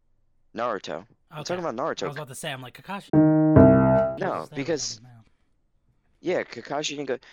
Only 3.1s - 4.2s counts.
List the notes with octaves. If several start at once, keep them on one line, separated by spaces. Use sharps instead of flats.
D#3
C2